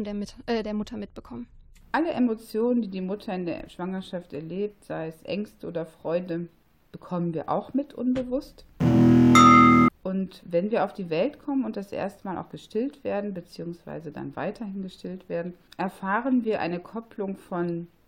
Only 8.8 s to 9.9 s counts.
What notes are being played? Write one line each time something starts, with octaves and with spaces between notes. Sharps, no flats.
E2 B2 E3
D#6 E6 C7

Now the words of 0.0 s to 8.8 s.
der, mit, äh, der Mutter mitbekommen. Alle Emotionen, die die Mutter in der Schwangerschaft erlebt, sei es Ängste oder Freude, bekommen wir auch mit unbewusst.